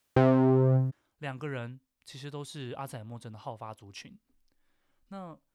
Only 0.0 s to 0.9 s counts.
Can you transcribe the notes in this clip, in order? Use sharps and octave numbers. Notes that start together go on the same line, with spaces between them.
C3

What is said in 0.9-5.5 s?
两个人其实都是阿兹海默症的好发族群。那